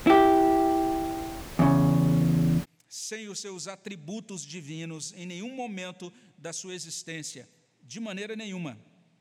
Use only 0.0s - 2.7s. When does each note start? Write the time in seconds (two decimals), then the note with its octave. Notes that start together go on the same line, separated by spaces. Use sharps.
0.07 E4 G4
1.59 E2 C#3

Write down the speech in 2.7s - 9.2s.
sem os seus atributos divinos em nenhum momento da sua existência, de maneira nenhuma.